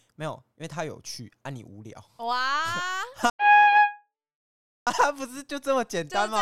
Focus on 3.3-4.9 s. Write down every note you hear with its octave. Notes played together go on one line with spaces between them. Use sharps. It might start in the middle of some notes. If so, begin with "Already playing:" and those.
G#5